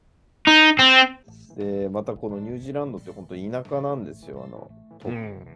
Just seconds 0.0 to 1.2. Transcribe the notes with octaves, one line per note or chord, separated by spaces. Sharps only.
D#4
C4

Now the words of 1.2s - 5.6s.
で、またこのニュージーランドって本当田舎なんですよ、あの、と